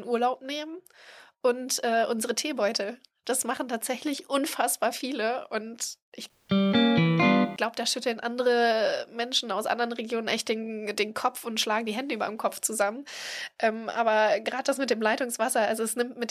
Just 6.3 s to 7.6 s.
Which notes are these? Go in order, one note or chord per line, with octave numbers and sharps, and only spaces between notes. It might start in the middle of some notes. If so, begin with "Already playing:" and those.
G3
A#3 C#4
E3
G3 B3 D4 F4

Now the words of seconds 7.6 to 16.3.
glaube, da schütteln andere Menschen aus anderen Regionen echt den, den Kopf und schlagen die Hände über dem Kopf zusammen. Ähm, aber gerade das mit dem Leitungswasser, also es nimmt mit